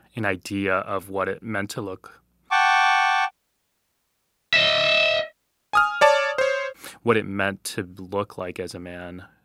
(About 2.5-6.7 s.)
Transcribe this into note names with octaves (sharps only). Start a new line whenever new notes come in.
F#5 G5 A5 C#6 D6
D#5 E5
G#5 D#6 F6
C#5 D5 A5
C5 C#5